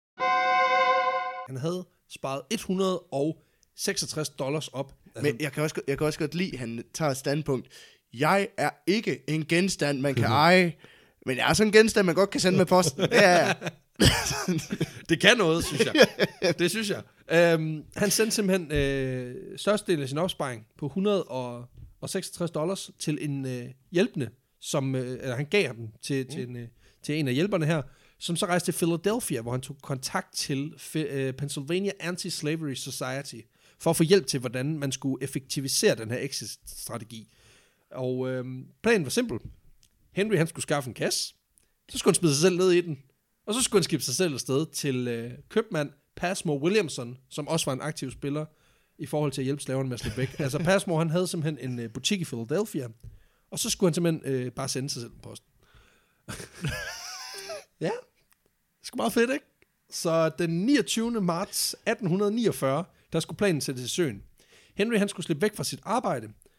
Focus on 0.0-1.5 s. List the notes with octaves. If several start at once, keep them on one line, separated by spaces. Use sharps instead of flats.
C5 F#5